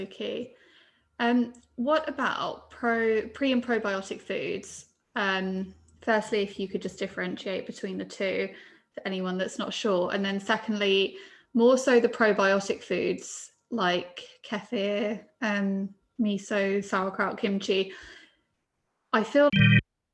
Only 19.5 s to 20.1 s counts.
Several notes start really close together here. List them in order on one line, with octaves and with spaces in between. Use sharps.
G3 D#3 A#2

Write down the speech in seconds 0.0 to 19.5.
key. Um, what about pro pre and probiotic foods? Um, firstly, if you could just differentiate between the two for anyone that's not sure, and then secondly, more so the probiotic foods like kefir, um, miso, sauerkraut, kimchi. I feel